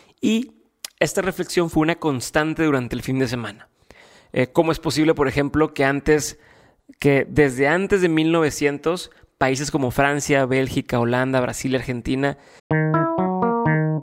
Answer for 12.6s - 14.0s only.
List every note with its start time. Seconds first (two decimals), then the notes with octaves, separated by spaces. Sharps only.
12.71 D#3
12.94 E4
13.18 F#3
13.42 A#3
13.66 D#3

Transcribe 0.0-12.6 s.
y esta reflexión fue una constante durante el fin de semana. Eh, ¿Cómo es posible, por ejemplo, que antes, que desde antes de 1900, países como Francia, Bélgica, Holanda, Brasil Argentina